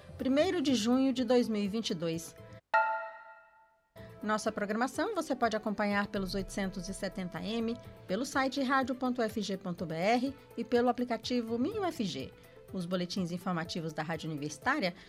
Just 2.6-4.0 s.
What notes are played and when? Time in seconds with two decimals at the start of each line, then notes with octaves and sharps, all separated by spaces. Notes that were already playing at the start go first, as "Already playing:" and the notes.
2.74 E5 A5 E6 F6 A#6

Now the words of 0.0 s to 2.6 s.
1 de junho de 2022.